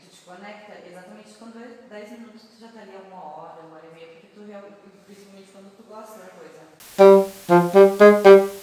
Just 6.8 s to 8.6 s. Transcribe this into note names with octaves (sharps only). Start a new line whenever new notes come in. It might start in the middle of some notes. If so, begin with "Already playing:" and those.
G3
F3
G3
G#3
G3